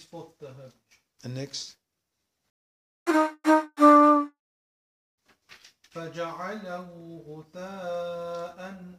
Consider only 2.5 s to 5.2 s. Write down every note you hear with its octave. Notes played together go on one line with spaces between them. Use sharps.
F4
D#4
D#4
D4